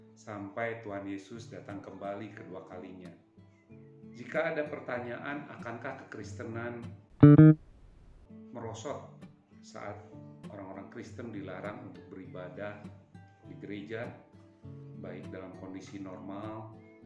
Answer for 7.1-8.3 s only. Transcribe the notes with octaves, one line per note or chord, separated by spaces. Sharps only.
D3
D#3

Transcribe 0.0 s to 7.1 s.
sampai Tuhan Yesus datang kembali kedua kalinya. Jika ada pertanyaan, akankah kekristenan